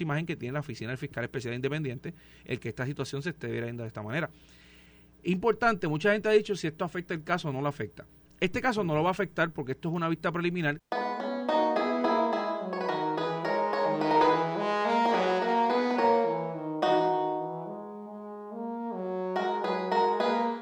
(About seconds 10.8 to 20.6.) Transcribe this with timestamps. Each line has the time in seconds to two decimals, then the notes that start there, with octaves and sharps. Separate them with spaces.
10.92 G#3 B3
11.20 B3 C#4
11.49 A#3 D#4 F#4
11.76 B3 E4 G#4
12.04 A#3 E4 G#4
12.32 G#3 E4 G#4
12.61 F#3
12.73 C#5
12.81 B4
12.89 D#3 F#4 A#4
13.17 E3 G#4 B4
13.45 G#3 A#4 C#5
13.73 A#4 C#5
13.87 D#3
14.01 B4
14.11 A#4
14.21 G#4 B4
14.30 E3
14.57 G#3
14.86 A#3
15.05 A#4
15.13 F#3 G#4 B4
15.42 A#3 F#4 A#4
15.70 B3 G#4 B4
15.91 B4
15.98 A#3 A#4 C#5
16.26 E3
16.54 D#3
16.82 E3 D#4 F#4
17.11 D#3
17.39 E3
17.67 G#3
18.09 G#3
18.52 A#3
18.93 F#3
19.36 G#3 F#4 A#4
19.64 F#3 G#4 B4
19.92 G#3 F#4 A#4
20.20 A#3 G#4 B4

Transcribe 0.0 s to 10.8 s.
imagen que tiene la Oficina del Fiscal Especial Independiente, el que esta situación se esté viendo de esta manera. Importante, mucha gente ha dicho si esto afecta el caso o no lo afecta. Este caso no lo va a afectar porque esto es una vista preliminar